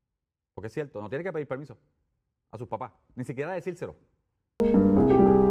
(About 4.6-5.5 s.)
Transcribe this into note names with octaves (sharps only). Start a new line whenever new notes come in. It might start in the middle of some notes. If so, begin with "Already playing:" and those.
Already playing: G#3 A#3 A#4
G2
C2 G#4
G4
G3
G#4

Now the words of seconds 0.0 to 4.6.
Porque es cierto, no tiene que pedir permiso a sus papás, ni siquiera decírselo.